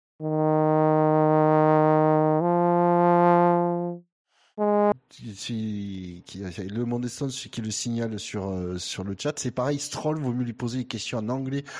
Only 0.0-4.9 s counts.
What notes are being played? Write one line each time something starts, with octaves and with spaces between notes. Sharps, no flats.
D#3
F3
G#3